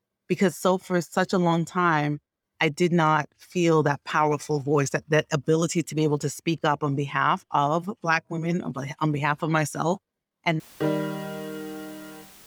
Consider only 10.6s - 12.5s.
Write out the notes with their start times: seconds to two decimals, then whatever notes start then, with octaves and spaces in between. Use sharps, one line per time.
10.80 D#3 G3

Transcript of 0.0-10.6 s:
because so for such a long time, I did not feel that powerful voice, that that ability to be able to speak up on behalf of black women, on behalf of myself. and